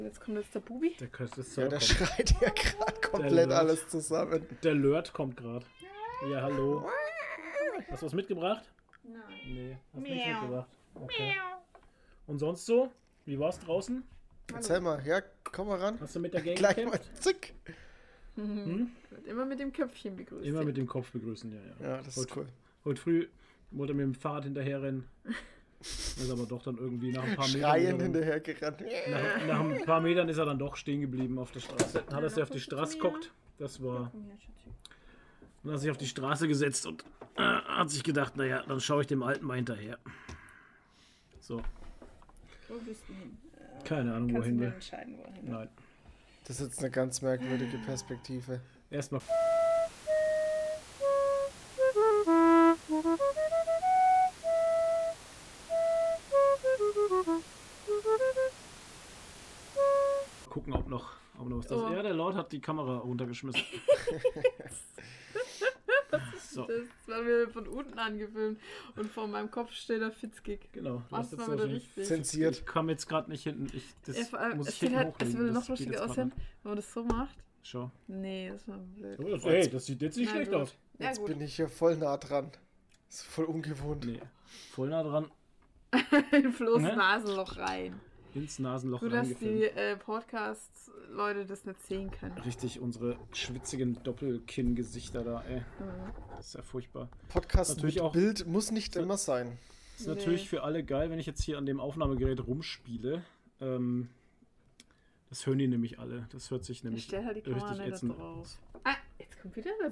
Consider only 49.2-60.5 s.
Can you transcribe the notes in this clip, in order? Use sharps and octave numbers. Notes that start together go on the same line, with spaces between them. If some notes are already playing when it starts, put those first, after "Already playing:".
E5
D#5
C#5
C5
G#4
A4
G#4
E4
D#4
E4
C#5
D#5
E5
E5
F#5
E5
E5
C#5
C5
G#4
G#4
F#4
E4
G#4
A4
C5
C5
C#5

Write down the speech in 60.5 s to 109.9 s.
gucken, ob noch, ob noch was da ist. Oh. Ja, der Lord hat die Kamera runtergeschmissen. so, Das war mir von unten angefilmt und vor meinem Kopf steht der Fitzkick. genau. Was hast war jetzt wieder richtig? Zensiert. Ich komme jetzt gerade nicht hinten. Ich, das Ja, allem, muss es ich hinten halt, es hochlegen. würde Das noch lustiger aussehen, wenn man das so macht. Schau. Nee, das war blöd. Oh, das, ey, das sieht jetzt nicht Na schlecht gut. aus. Ja, Jetzt gut. bin ich hier voll nah dran. Das ist voll ungewohnt. Nee, voll nah dran. In Flo's Ne? Nasenloch rein. Ins Nasenloch Gut, dass die äh, Podcast-Leute das nicht sehen können. Richtig, unsere schwitzigen Doppelkinn-Gesichter da, ey. Mhm. Das ist ja furchtbar. Podcast Natürlich mit auch- Bild muss nicht immer sein. Das ist natürlich Nee. für alle geil, wenn ich jetzt hier an dem Aufnahmegerät rumspiele. Ähm, das hören die nämlich alle. Das hört sich Ich nämlich stell halt die Kamera richtig ätzend drauf. Ah, jetzt kommt wieder der